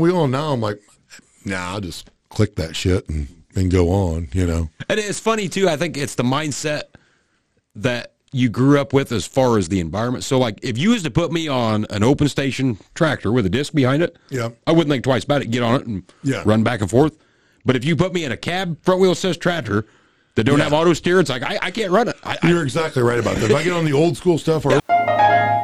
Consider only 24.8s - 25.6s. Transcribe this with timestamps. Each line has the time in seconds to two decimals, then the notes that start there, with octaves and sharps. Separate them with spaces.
24.89 F5
25.08 D#5
25.19 G#5
25.30 F5